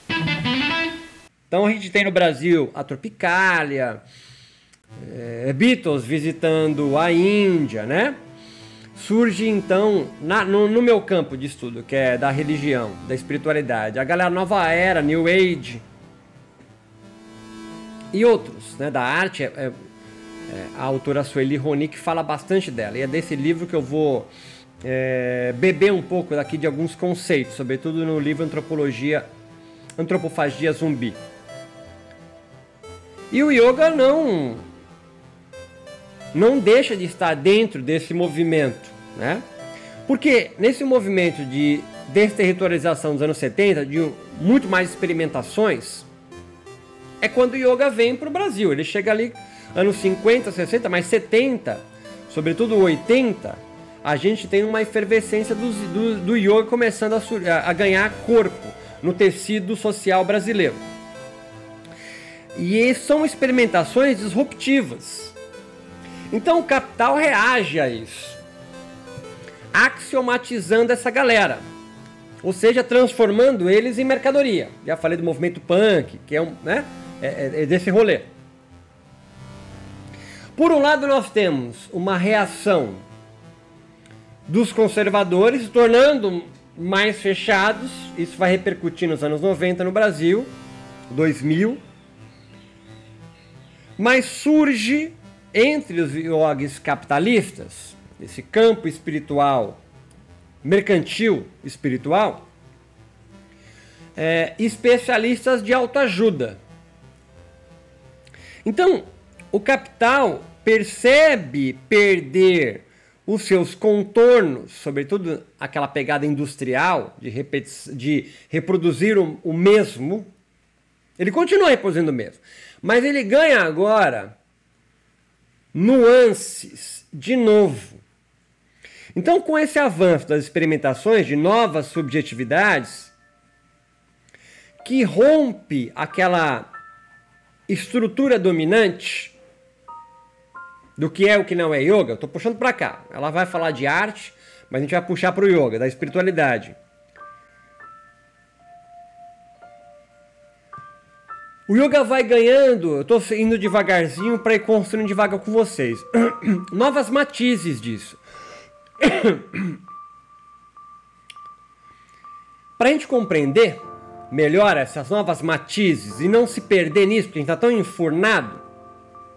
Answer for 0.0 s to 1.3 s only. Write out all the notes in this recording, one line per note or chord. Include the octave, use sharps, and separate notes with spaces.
E4
D4
B3
C4
D4
E4